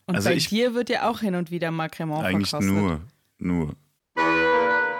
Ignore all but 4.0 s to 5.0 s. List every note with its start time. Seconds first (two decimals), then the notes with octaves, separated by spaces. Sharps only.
4.17 E2 B4
4.52 D3 A#3